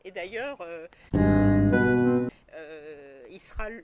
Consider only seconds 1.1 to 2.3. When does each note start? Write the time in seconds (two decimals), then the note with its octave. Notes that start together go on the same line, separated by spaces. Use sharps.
1.14 G#1 G2 G#3
1.73 B2 B4
2.04 C4